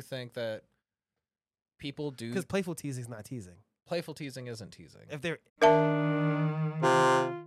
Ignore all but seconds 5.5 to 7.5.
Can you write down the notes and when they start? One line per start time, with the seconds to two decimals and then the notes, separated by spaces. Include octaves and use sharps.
5.62 D#3 D4 A#4 E5 A5
6.83 C3 F4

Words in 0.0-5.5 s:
think that people do because playful teasing is not teasing. playful teasing isn't teasing. If they're